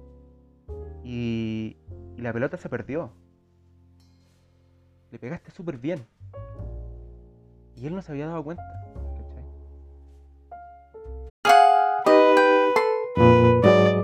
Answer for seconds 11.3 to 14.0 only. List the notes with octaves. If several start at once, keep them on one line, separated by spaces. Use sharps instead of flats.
G#4 F5 F#5 G#5 F6
D#4 G4 B4 D#5
G5
A4 C6
F2 A#2 B4
G#2 F#3 G#4 D5 D#5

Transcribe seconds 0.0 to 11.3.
y, la pelota se perdió. Le pegaste súper bien. Y él no se había dado cuenta. ¿cachai?